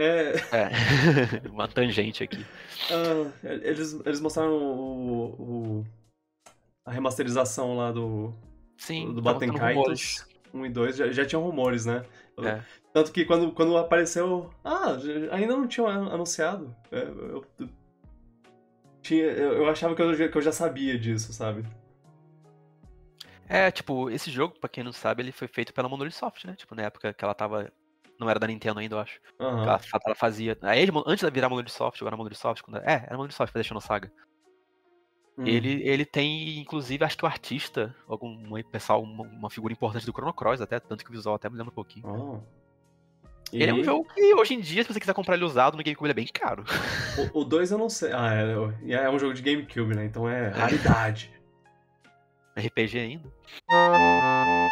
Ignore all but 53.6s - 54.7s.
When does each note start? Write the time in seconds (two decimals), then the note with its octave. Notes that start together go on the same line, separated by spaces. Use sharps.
53.70 F3 A#5
53.93 F2 A5
54.17 C3
54.41 F2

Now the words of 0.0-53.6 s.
É, É. Uma tangente aqui. ah, eles, eles mostraram o, o- a remasterização lá do, Sim, do rumores. Kaitos 1 e 2. Já, já tinham rumores, né? É. Tanto que quando, quando apareceu. Ah, ainda não tinham anunciado. É, eu, eu- tinha, eu, achava que eu, já- que eu já sabia disso, sabe? É, tipo, esse jogo, pra quem não sabe, ele foi feito pela Monolith Soft, né? Tipo, na época que ela tava. Não era da Nintendo ainda, eu acho. Aham. Ela, ela fazia. Aí, antes de virar Monolith Soft, agora Monolith Soft. Quando... É, era Monolith Soft fazia Saga. Hum. Ele, ele tem, inclusive, acho que o artista, algum um pessoal, uma, uma figura importante do Chrono Cross, até, tanto que o visual até me lembra um pouquinho. Oh. Ele é um E jogo que hoje em dia, se você quiser comprar ele usado no GameCube, ele é bem caro. O 2 eu não sei. Ah, é, é um jogo de GameCube, né? Então é raridade. RPG ainda.